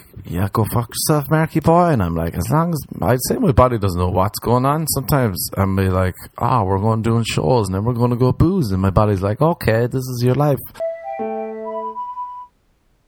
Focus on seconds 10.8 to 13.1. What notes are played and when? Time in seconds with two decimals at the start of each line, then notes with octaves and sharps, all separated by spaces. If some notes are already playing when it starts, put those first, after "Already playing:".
Already playing: E5
11.04 G5
11.19 A3
11.34 E5
11.65 B5
11.95 B5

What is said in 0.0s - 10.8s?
yeah, go fuck yourself, Marky boy. And I'm like, as long as I'd say my body doesn't know what's going on. Sometimes I'm be like, ah, oh, we're going doing shows and then we're going to go booze. And my body's like, okay, this is your life.